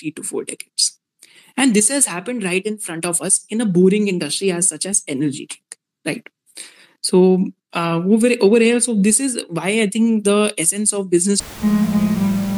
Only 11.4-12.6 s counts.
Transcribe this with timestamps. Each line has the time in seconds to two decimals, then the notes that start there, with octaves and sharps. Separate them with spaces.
11.59 A2 F3 G#3
11.89 G#3
12.19 G3